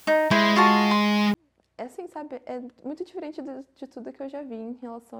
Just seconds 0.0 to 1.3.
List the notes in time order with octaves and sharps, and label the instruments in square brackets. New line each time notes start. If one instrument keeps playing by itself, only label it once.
[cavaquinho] D#4
[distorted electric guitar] G#3 [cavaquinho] E4 C5
[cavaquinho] F4 F#4 A5
C6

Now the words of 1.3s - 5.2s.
é assim, sabe, é muito diferente de, de, tudo que eu já vi em relação